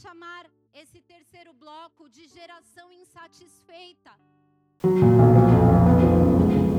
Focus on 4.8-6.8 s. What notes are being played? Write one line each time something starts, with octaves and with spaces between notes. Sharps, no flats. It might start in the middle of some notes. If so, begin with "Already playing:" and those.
F#3
A#2
B1
F3
F2
F1
B3
F3
F#2
G#3
C#3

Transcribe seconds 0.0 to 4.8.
chamar esse terceiro bloco de geração insatisfeita.